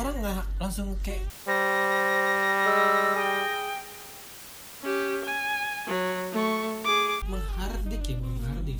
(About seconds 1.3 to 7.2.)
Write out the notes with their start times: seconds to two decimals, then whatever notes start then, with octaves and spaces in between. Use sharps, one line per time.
1.48 G3 C5 A#6
2.66 G#3 E6
3.16 G#4 G5
4.82 C#4 G4
5.24 G#5
5.87 F#3
6.32 A3 C#6
6.85 G#4 D6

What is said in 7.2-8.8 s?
menghardik ya menghardik